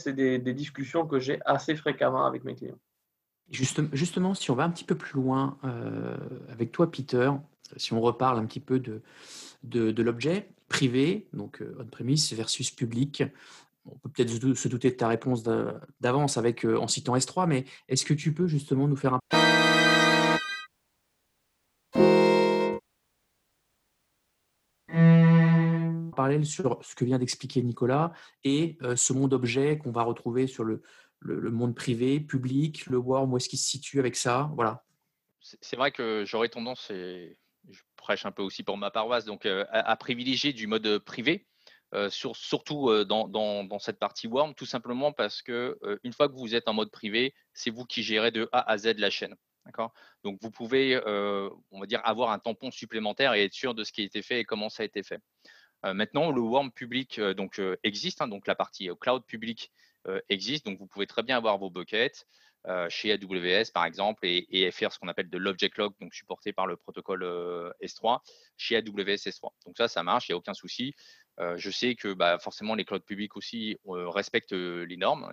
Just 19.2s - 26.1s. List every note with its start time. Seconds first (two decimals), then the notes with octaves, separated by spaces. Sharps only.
19.33 E3 A#3 D#4 D#6 G6 B6
21.95 E3 G#3 F#4 A#4 C5
24.91 E3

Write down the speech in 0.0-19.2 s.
C'est des, discussions que j'ai assez fréquemment avec mes clients. Justement, si on va un petit peu plus loin euh, avec toi, Peter, si on reparle un petit peu de, de, l'objet privé, donc euh, on-premise versus public. On peut peut-être se douter de ta réponse d'avance avec euh, en citant S3, mais est-ce que tu peux justement nous faire un